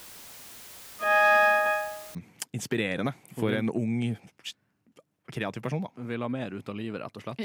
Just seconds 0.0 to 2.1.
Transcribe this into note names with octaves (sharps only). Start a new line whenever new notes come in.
D#5 G#5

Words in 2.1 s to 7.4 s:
inspirerende for en ung, kreativ person. da Vil ha mer ut av livet, rett og slett.